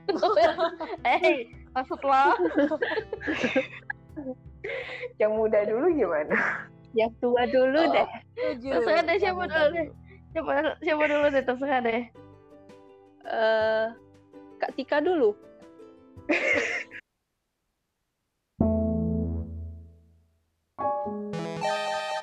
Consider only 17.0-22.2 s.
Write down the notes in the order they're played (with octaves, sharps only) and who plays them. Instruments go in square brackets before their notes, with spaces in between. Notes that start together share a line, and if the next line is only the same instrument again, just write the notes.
[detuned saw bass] E2 [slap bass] A3
[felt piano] D5 G#5 C#6
G#3
[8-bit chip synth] E3
D#5 G5 A5